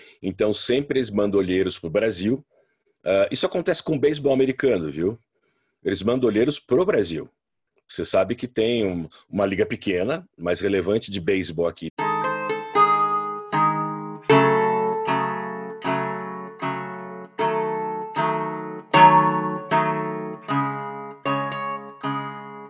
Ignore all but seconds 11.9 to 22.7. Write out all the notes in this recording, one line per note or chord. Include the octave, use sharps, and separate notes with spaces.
D#3 G#3 A4
C5
A4
D#3 G#3 G#4
D#3 G#3
C#3 F#3 A3 A4
C#3 F#3 A3
C#3 F#3 A3
C#3 F#3 A3
D#3 F#3 A3 A4
D#3 F#3 A3
D#3 F#3 A3 C#5
D#3 F#3 A3
C#3 G#3
C#3 G#3 C#5
C#5
C#3 G#3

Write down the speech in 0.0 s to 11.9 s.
Então, sempre eles mandam olheiros para o Brasil. Uh, isso acontece com o beisebol americano, viu? Eles mandam olheiros para o Brasil. Você sabe que tem um, uma liga pequena, mais relevante de beisebol aqui.